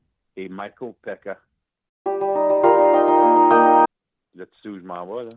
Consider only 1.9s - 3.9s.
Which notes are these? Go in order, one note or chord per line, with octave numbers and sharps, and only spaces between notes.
G3 G4
G3
D#4
G3
G3 F4 A#4
D#4
D#4 D#5 G5
D#4
A#3
D#4
A#3 D#5 G5
D#4